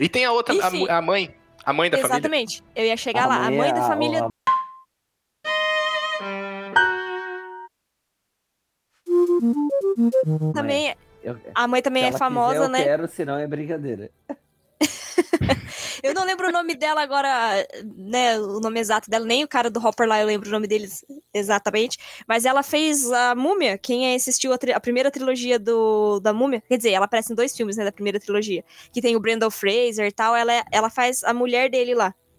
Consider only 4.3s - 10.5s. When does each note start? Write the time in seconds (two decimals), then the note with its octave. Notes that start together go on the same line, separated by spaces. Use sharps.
4.47 C6
5.45 D#5 C6
6.23 G3
6.76 F#4 A#5 F#6 G6
9.08 F4
9.27 F4
9.41 A#3
9.54 D4
9.71 C#5
9.82 G4
9.97 A#3
10.13 C5
10.25 D#3
10.39 D#3